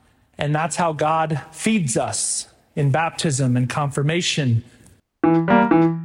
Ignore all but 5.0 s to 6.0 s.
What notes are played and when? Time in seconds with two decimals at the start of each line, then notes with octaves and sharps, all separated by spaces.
5.24 E3
5.48 G3 A#3
5.71 E3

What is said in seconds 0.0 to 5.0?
and that's how God feeds us in baptism and confirmation,